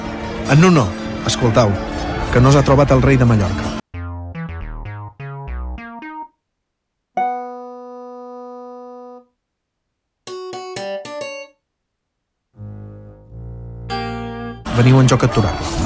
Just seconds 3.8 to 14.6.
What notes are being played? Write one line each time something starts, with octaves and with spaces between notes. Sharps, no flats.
F2
E3
E2
D#1
G#2
C#3
B1
A#3
D#4
B3 F#5
F#4
F#4
G3
D4
C#5
G#1 G#2
A#1
A#3 G4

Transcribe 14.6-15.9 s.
Veniu en joc a aturar-lo.